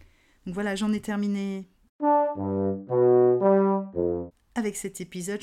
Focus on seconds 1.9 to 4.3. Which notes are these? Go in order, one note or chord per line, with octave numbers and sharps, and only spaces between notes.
D4
G2
B2
G3
F2